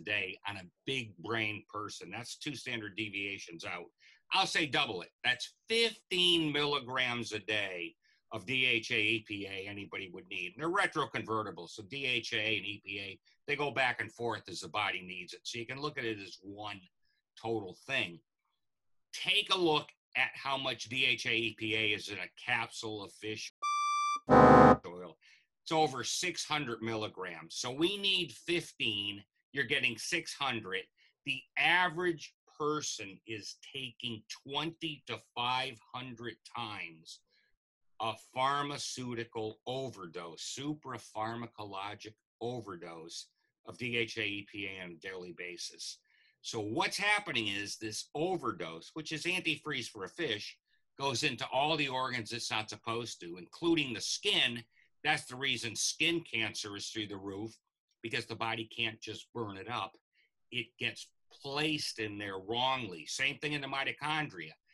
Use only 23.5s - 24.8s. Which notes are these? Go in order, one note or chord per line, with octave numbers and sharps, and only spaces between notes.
D6
D2 B2 D#3 G#3 B3 C4